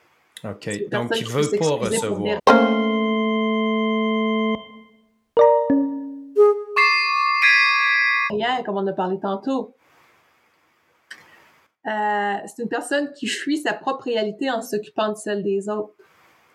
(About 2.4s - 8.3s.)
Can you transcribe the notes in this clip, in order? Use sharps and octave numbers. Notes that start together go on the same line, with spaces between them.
A3 A#3 C#4 C5 C6
A#4 D5 A#5
C#4
G#4
C#6 D6 A6 C7 E7
G#6 A6 B6 C7 D7 D#7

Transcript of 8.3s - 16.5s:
rien, comme on a parlé tantôt. Euh, c'est une personne qui fuit sa propre réalité en s'occupant de celle des autres.